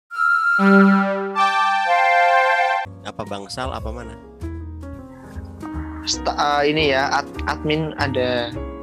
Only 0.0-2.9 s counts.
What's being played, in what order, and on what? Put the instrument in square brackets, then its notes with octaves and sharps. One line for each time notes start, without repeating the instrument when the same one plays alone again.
[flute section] E6 F6
[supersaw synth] G3
[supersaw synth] G5 A5 [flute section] D6
[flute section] C5 F5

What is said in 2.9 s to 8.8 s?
Apa bangsal apa mana? Eh, ini ya ad- admin ada